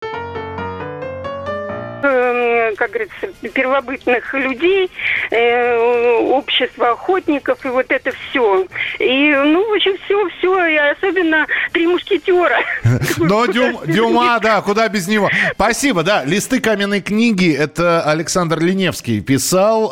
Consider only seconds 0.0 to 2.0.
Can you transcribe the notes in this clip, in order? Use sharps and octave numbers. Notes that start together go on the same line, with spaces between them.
A4
F#1 A#4
F#1 A4
F#2 A#4
D3 B4
F#1 C5
F#1 C#5
G#3 D5
A#1